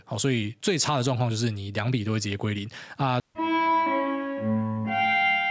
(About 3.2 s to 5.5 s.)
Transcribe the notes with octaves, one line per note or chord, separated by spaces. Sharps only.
E4
C#4
A2
F5 G5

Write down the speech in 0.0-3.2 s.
好，所以最差的状况就是你两笔都会直接归零啊。